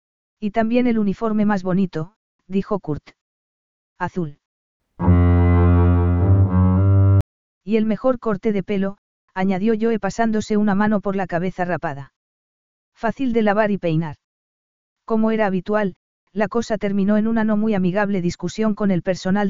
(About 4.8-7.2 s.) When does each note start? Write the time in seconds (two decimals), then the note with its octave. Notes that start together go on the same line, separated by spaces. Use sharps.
5.01 F2
6.17 G2
6.47 F#2
6.76 G2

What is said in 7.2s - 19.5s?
Y el mejor corte de pelo, añadió Joe pasándose una mano por la cabeza rapada. Fácil de lavar y peinar. Como era habitual, la cosa terminó en una no muy amigable discusión con el personal